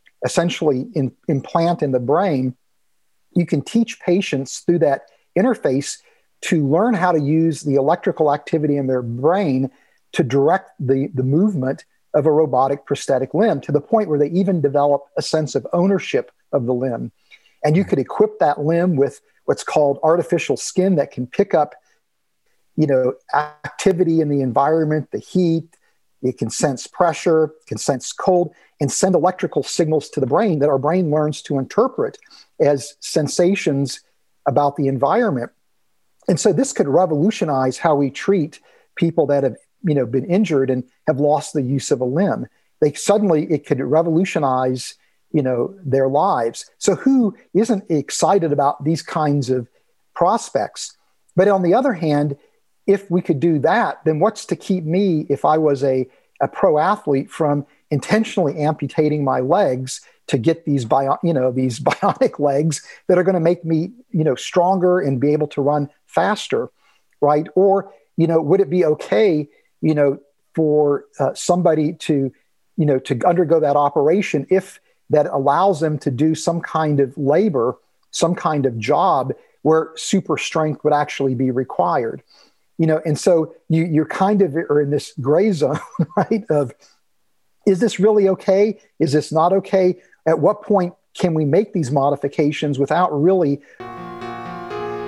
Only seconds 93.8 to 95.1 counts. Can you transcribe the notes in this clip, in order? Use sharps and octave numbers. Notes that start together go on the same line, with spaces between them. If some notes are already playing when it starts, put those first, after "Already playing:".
Already playing: A#2 F#4
F3
A#2 F#4
F3
A#2 G#4